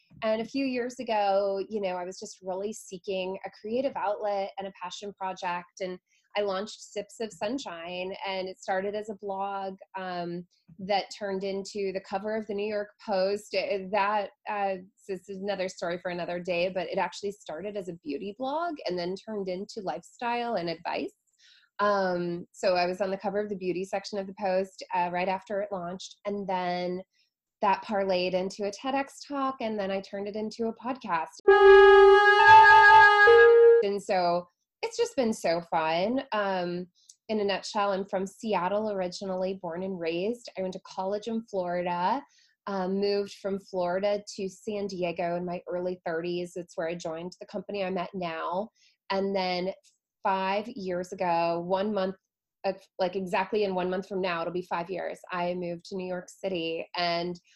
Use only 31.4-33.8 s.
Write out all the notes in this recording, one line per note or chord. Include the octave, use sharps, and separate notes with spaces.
G4 G#4
A5
A#4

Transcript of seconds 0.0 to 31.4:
and a few years ago, you know, I was just really seeking a creative outlet and a passion project. And I launched Sips of Sunshine, and it started as a blog um, that turned into the cover of the New York Post. It, that uh, this is another story for another day, but it actually started as a beauty blog and then turned into lifestyle and advice. Um, so I was on the cover of the beauty section of the Post uh, right after it launched, and then that parlayed into a TEDx talk, and then I turned it into a podcast.